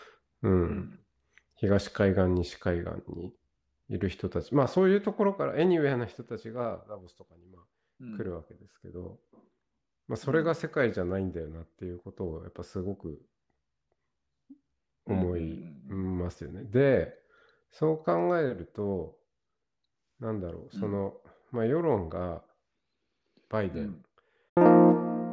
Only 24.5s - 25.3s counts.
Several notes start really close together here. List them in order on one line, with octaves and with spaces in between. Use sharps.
F3 D#4 A#3